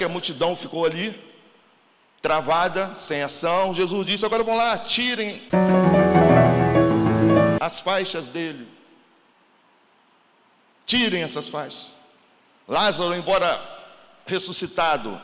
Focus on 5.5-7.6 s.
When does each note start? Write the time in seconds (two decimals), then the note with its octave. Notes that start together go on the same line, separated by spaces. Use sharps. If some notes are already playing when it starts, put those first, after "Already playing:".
5.53 F#3 D5
5.69 F#3
5.74 C#5
5.84 E2
5.94 D5
5.99 E2
6.15 E2 F#5
6.21 E5
6.29 B2 D5
6.36 E5
6.45 E2
6.59 E2
6.75 E3 C#5
6.91 A2
7.06 A2
7.21 E3
7.30 C#5
7.36 E3 D5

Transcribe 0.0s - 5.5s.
a multidão ficou ali, travada, sem ação. Jesus disse: Agora vão lá, tirem